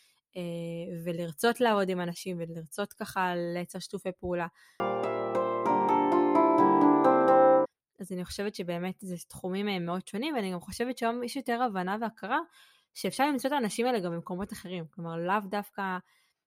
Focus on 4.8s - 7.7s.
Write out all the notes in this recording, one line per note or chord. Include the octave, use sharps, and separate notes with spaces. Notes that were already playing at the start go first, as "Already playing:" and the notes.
Already playing: A#2 G3 A#3 C5 D5 F5
E5
C5
D3 G3 A#3 A#4
A4
F4
E4
D3 G3 A#3 E4
D4
C4
C4